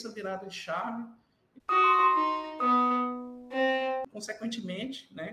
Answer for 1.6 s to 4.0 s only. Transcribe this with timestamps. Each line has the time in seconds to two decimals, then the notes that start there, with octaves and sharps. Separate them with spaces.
1.69 F#4 D#6
1.84 C6
1.99 C6
2.14 D#4
2.60 B3 D#6
3.52 C4